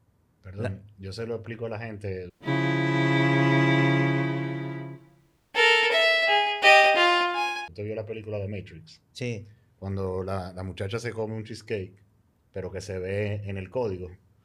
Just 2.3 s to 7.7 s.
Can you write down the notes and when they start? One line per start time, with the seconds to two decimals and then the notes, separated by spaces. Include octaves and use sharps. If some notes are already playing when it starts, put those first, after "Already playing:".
2.45 C#3 F3 E4
5.55 A4 A#4
5.91 E5
6.27 G#4
6.62 G4 D#5
6.95 F4
7.35 G#5